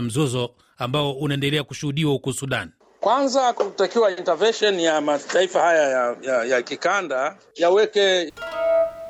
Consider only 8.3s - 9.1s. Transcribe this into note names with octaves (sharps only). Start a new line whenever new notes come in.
D#4 E4 A#4 E5